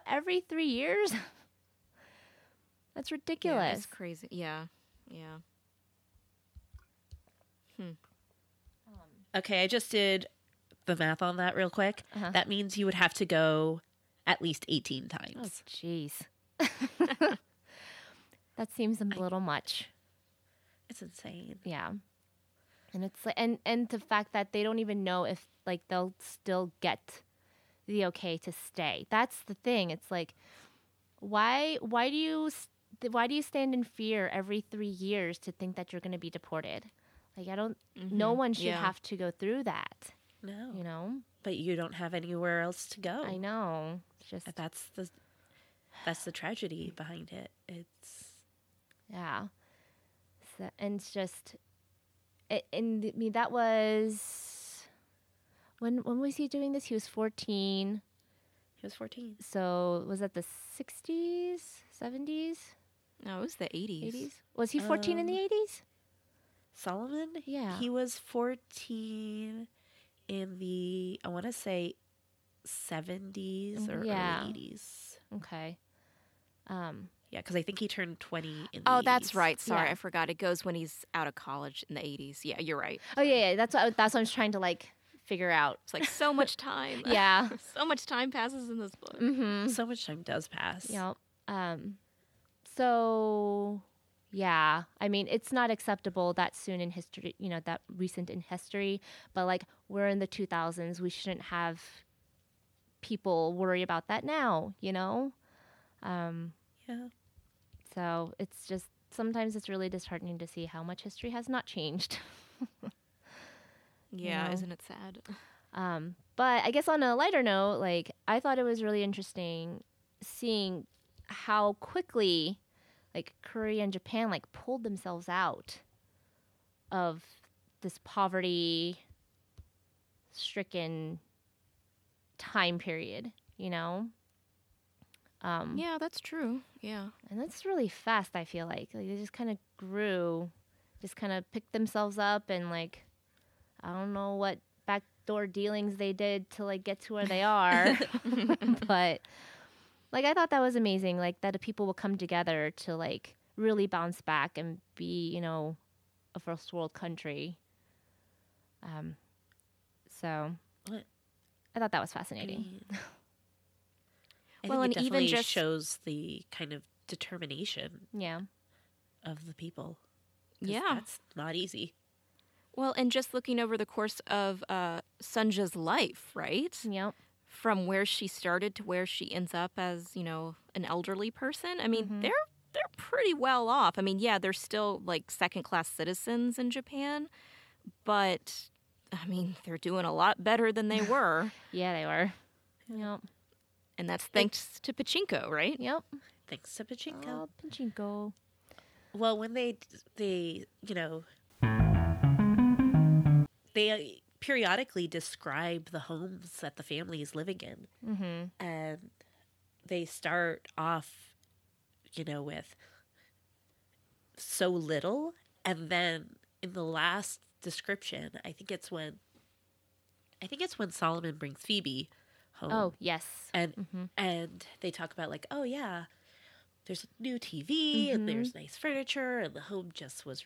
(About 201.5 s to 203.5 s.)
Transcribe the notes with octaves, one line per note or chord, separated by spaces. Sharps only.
A2
G#1
E2
C#3
G#3
B3
C4
D#3
D3